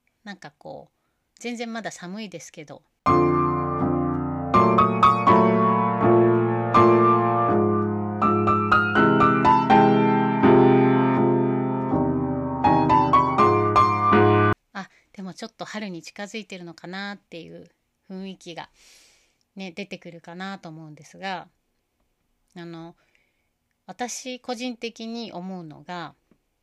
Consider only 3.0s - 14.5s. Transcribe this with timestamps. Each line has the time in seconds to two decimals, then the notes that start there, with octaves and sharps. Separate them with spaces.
3.06 F2 D3 F3 C6 D6
3.80 F2 D3 F3
4.54 A#2 F#3 A3 C6 D6
4.78 C#6 D#6
5.03 C#6 D#6
5.27 A#2 F#3 A3 B5 C#6
6.01 A#2 F3 A3
6.74 A#2 F3 A3 C6 D6
7.48 G#2 F3 G#3
8.22 G#2 F3 G#3 D6 E6
8.47 D6 E6
8.72 D#6 F6
8.95 C3 E3 G#3 E6 F#6
9.20 D6 E6
9.45 A5 B5
9.70 C3 E3 G#3 G5 A5
10.43 C3 F3 G#3
11.17 C3 F3 G#3
11.91 E2 C3 D#3
12.64 E2 C3 D#3 G#5 A#5
12.89 A5 B5
13.13 B5 C#6
13.38 G#2 F3 G#3 C6 D6
13.76 C6 D6
14.12 G#2 F3 G#3